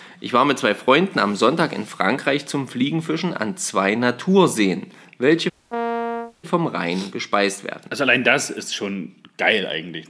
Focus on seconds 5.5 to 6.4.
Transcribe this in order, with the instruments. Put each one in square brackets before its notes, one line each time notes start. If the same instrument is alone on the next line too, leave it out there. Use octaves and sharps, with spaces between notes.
[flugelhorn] A#3